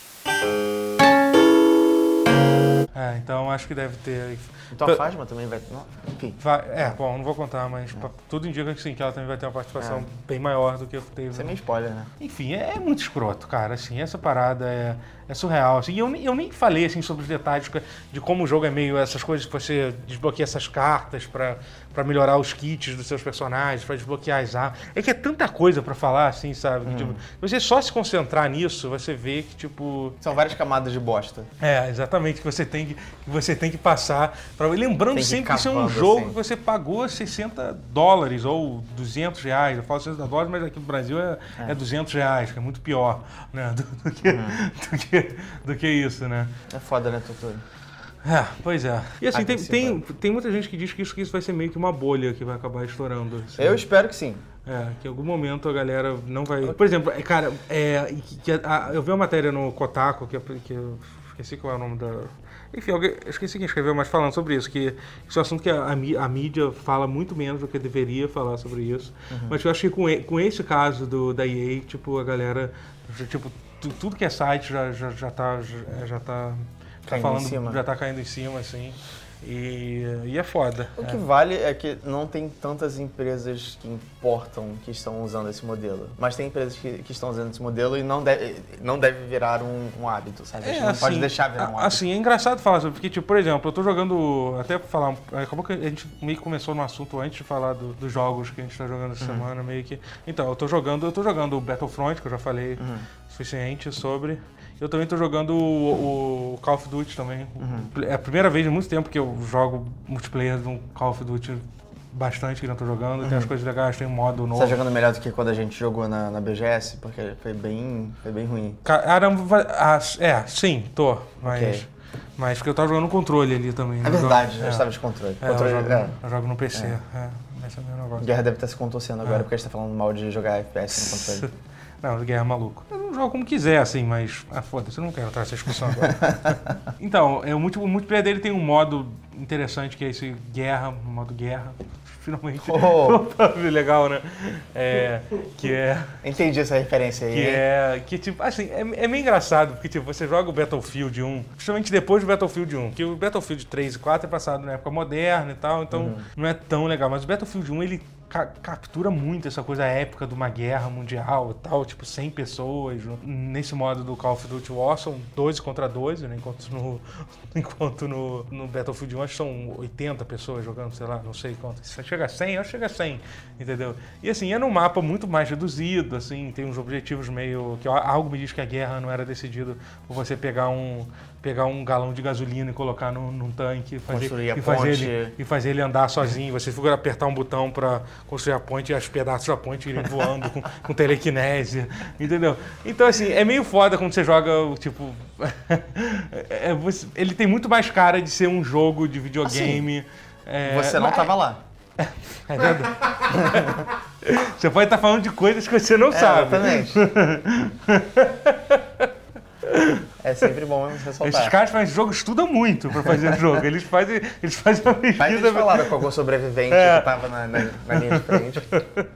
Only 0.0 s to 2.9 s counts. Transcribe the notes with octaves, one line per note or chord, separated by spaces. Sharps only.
D4 G4 G5
G#2
C#4 A5
E4 G#4 A4 B4 C#5
C#3 A#3 C5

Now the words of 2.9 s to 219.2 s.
É, então acho que deve ter. Então a Fasma também vai. Não, enfim. Vai, é, bom, não vou contar, mas pa- tudo indica que sim, que ela também vai ter uma participação É. bem maior do que teve. Isso é meio spoiler, né? Enfim, é, é muito escroto, cara. Assim, essa parada é, é surreal. Assim, e eu, nem- eu nem falei assim, sobre os detalhes de como o jogo é meio essas coisas que você desbloqueia essas cartas pra melhorar os kits dos seus personagens, pra desbloquear as armas. É que é tanta coisa pra falar, assim, sabe? Que, tipo, se você só se concentrar nisso, você vê que, tipo. São várias camadas de bosta. É, exatamente, que você tem que, que, você tem que passar. Pra, lembrando que sempre que isso é um jogo assim. que você pagou 60 dólares ou 200 reais. Eu falo 60 dólares, mas aqui no Brasil é, é. 200 reais, que é muito pior né, do, do que, Uhum. do, que, do que isso, né? É foda, né, Totoro? É, pois é. E assim, tem, Aqui se tem, tem muita gente que diz que isso, que isso vai ser meio que uma bolha que vai acabar estourando. assim. Eu espero que sim. É, que em algum momento a galera não vai. Por exemplo, é, cara, é, que- que a- eu vi uma matéria no Kotaku, que, que eu esqueci qual é o nome da. Enfim, alguém, eu esqueci quem escreveu, mas falando sobre isso, que isso é um assunto que a, a mí- a mídia fala muito menos do que deveria falar sobre isso. Mas eu acho que com, com esse caso do, da EA, tipo, a galera. Tipo, tudo que é site já, já, já tá. Já, já tá. tá Caindo em falando, cima. já tá caindo em cima, assim. E, e é foda. O é. que vale é que não tem tantas empresas que importam que estão usando esse modelo. Mas tem empresas que, que estão usando esse modelo e não deve, não deve virar um, um hábito, sabe? A gente não pode deixar virar um hábito. Assim, é engraçado falar sobre, porque, tipo, por exemplo, eu tô jogando, até pra falar, acabou que a gente meio que começou no assunto antes de falar do- dos jogos que a gente tá jogando essa Uhum. semana, meio que... Então, eu tô jogando, eu tô jogando o Battlefront, que eu já falei Uhum. Suficiente sobre. Eu também tô jogando o, o Call of Duty também. Uhum. É a primeira vez em muito tempo que eu jogo multiplayer no Call of Duty bastante que não tô jogando. Tem as coisas legais, tem um modo Uhum. Você novo. tá jogando melhor do que quando a gente jogou na, na BGS? Porque foi bem, foi bem ruim. Caramba, ah, é, sim, tô. Mas, Ok. mas porque eu tava jogando controle ali também. É Eu jogo- verdade, eu é. estava de controle. É, eu, controle jogo, é. eu jogo no PC. É, esse é o meu negócio. Guerra deve estar se contorcendo agora É. porque a gente tá falando mal de jogar FPS no controle. Não, Guerra maluco. Eu não jogo como quiser, assim, mas. Ah, foda-se, eu não quero entrar nessa discussão agora. então, é, o, multi, o multiplayer dele tem um modo interessante que é esse Guerra, modo Guerra. Finalmente. Oh. Legal, né? É, que é. Entendi essa referência aí. Que é. Que, tipo, assim, é, é meio engraçado, porque, tipo, você joga o Battlefield 1, principalmente depois do Battlefield 1, que o Battlefield 3 e 4 é passado na época moderna e tal, então Uhum. não é tão legal. Mas o Battlefield 1, ele ca- captura muito essa coisa épica de uma guerra mundial e tal, tipo, 100 pessoas. Nesse modo do Call of Duty War, são 12 contra 12, né? Enquanto no, enquanto no, no Battlefield 1 acho que são 80 pessoas jogando, sei lá, não sei quanto. Se chega a 100, acho que chega a 100, entendeu? E assim, é num mapa muito mais reduzido, assim, tem uns objetivos meio... que algo me diz que a guerra não era decidida por você pegar um, pegar um galão de gasolina e colocar num, num tanque e fazer, e, fazer ele, e fazer ele andar sozinho. Você fica apertar um botão para construir a ponte e os pedaços da ponte irem voando com, com telequinésia, entendeu? Então, assim, é meio foda quando você joga, tipo... é, você- ele tem muito mais cara de ser um jogo de videogame. é, Você não mas- tava lá. é verdade. você pode estar falando de coisas que você não sabe. Exatamente. É sempre bom ressaltar. Esses caras fazem jogo, estudam muito pra fazer jogo. Eles fazem, eles fazem uma Mas pesquisa. eles falaram com algum sobrevivente É. que tava na, na- na linha de frente.